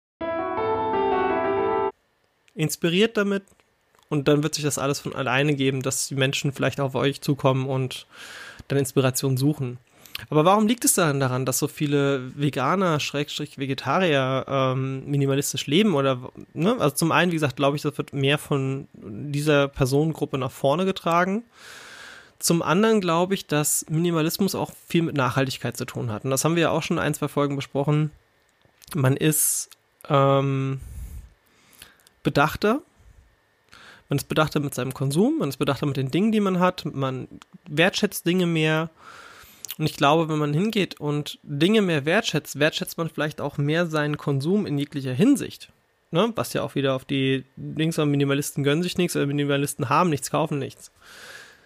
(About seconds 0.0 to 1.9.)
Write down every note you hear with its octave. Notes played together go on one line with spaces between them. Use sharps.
E4
F#4
A4
A4
G4
F#4
E4
G4
A4
G4